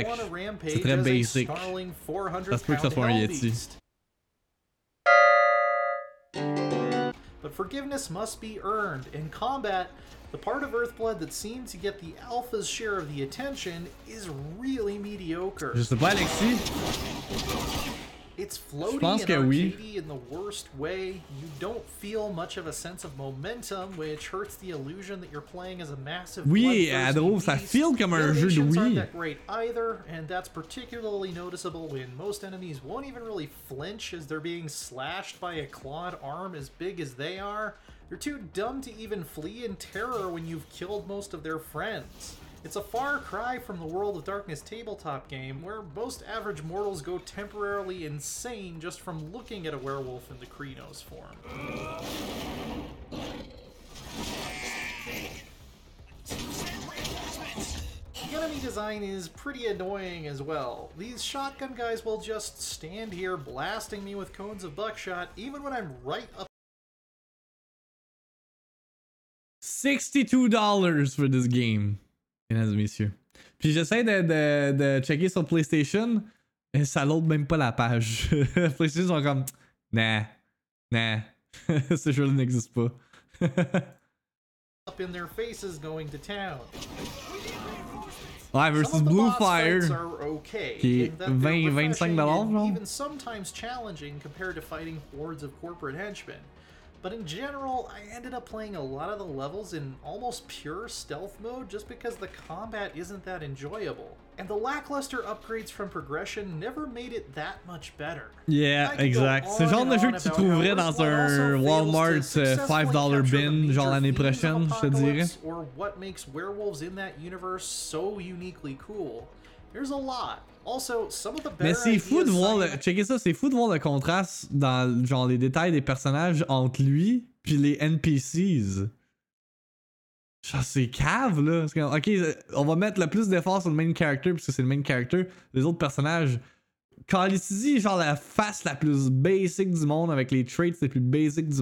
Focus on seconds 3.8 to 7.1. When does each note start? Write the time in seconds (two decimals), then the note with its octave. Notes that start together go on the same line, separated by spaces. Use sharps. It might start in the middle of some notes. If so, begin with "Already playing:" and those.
5.06 C#5 D5 F5 D#6 F6 B6
6.34 D3 G3 A#5
6.56 G4 C5
6.71 B2 A#3
6.92 B3 F#5